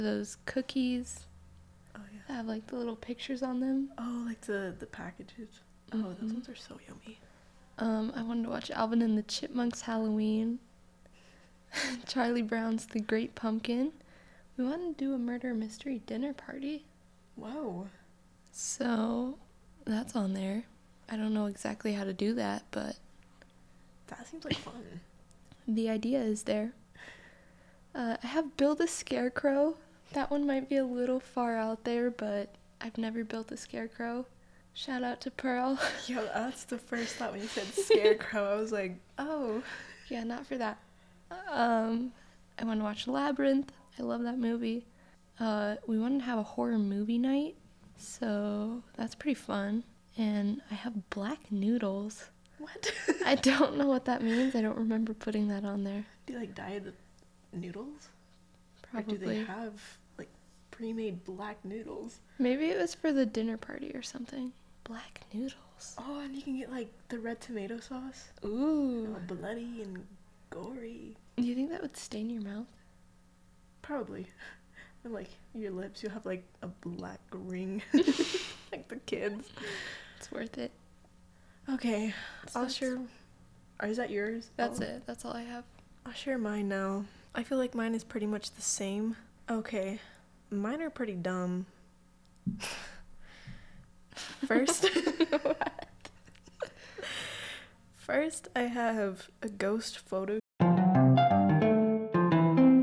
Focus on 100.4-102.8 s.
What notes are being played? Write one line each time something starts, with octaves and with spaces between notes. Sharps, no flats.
F3
F#3
C3
F5
G2
D#3
A3
F3
E3
C4